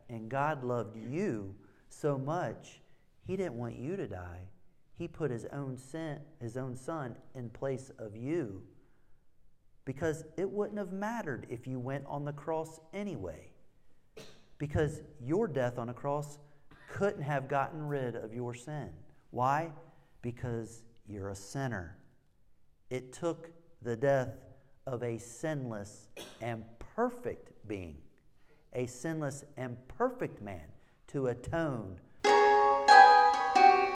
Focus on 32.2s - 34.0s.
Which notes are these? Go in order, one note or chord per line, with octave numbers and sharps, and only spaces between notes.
G#4 C#5 A#5
B4 D#5 G5 G#5
C#5
F#4 G4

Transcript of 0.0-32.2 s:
And God loved you so much, He didn't want you to die. He put His own, sin, his own Son in place of you because it wouldn't have mattered if you went on the cross anyway. Because your death on a cross couldn't have gotten rid of your sin. Why? Because you're a sinner It took the death of a sinless and perfect being, a sinless and perfect man, to atone